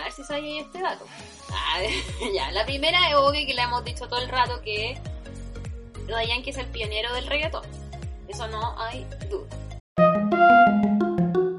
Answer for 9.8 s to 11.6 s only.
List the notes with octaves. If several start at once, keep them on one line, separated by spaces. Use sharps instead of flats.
F3 D#5
G#3
F4 F5
B3
G#3
G#3
F4
F3
F#4